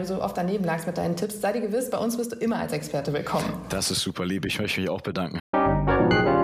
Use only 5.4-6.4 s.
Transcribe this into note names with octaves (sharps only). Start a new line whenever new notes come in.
G3 C#4 D#4 G4
G1
C#4 F#4 A#4 B4 C#5 D5
G#2 B2 D#3 F3
B1 D#3 G#4 G5 F#6 C7
G3 C#4 F4